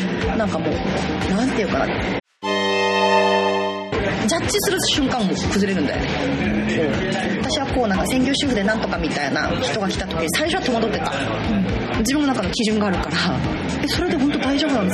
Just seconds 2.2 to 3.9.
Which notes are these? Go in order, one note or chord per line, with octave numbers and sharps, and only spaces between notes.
G2 D#5 A5 C6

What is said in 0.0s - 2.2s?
なんかもうなんていうかな。